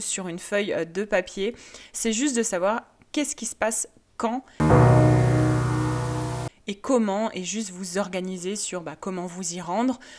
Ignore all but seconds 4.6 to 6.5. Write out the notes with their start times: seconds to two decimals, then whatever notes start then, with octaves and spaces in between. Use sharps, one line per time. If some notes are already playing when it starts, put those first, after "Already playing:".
Already playing: D#2 D#3
4.70 B1 B2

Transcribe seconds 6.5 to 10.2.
et comment, et juste vous organiser sur bah, comment vous y rendre,